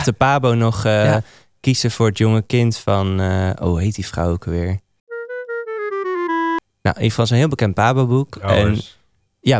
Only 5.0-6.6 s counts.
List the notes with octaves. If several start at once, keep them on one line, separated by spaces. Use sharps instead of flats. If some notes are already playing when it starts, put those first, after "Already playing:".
A#4
B4
A#4
A4
G#4
G4
F#4
F4
E4